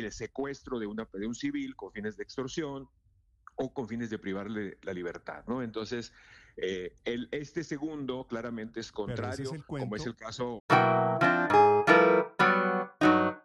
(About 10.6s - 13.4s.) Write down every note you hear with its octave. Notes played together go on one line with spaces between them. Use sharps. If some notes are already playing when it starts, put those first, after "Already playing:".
B2 F#3 A#3 E4 C5 G5
F3 C4 D4
G#2 G#4
F3 G3 A3 E4 A#4 B4
F#3 G3 B3
G2 F#3 D#4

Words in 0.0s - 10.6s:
el secuestro de, una, de un civil con fines de extorsión o con fines de privarle la libertad, ¿no? Entonces, eh, el, este segundo claramente es contrario, es el cuento, como es el caso...